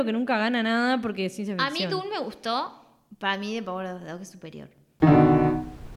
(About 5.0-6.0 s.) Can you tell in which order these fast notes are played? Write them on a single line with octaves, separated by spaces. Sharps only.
D#3 D3 B2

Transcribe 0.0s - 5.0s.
que nunca gana nada porque es ciencia A ficción. mí Dune me gustó. Para mí The Power of the Dog es superior.